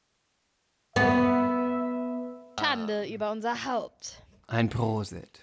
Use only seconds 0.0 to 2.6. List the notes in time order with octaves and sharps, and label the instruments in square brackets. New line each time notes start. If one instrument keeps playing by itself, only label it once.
[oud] B3 [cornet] E5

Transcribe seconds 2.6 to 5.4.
Schande über unser Haupt. Ein Prosit.